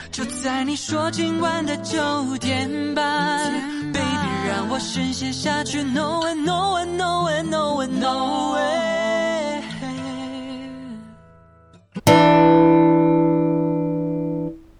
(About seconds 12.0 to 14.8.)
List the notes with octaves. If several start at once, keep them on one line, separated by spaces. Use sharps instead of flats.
E3 D4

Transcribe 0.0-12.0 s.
就在你说今晚的九点半。baby，让我深陷下去，No way No way No way No way No way。